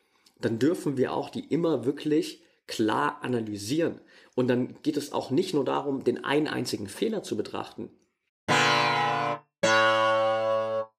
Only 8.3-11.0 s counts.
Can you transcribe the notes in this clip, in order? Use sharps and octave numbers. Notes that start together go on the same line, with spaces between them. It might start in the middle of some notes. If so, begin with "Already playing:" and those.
A#2 D3 B3
A2 C#5